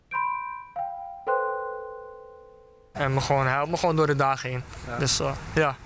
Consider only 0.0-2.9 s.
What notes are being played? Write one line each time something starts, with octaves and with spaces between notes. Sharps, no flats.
B5 C6 G6 D7
F5 G5
A4 B4 C5 G5 C6 F#6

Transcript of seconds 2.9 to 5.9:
En me gewoon, helpt me gewoon door de dagen heen. Dus eh, ja,